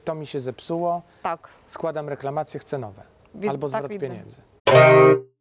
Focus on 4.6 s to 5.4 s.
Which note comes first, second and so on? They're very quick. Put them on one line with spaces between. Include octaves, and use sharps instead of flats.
A2 C3 D#3